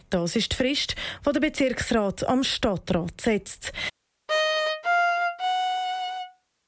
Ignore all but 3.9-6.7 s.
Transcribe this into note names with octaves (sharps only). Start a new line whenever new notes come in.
D#5
F5
F#5